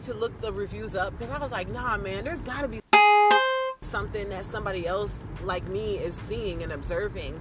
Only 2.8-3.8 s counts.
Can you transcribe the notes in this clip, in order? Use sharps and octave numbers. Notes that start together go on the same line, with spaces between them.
G#4
C5